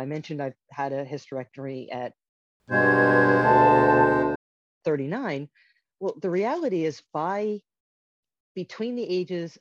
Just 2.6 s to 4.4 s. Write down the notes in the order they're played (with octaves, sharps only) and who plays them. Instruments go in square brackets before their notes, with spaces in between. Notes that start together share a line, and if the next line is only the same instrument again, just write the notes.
[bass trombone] G2 [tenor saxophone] B2 [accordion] G#3 C5 [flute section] G#6
[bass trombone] D2 [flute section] A5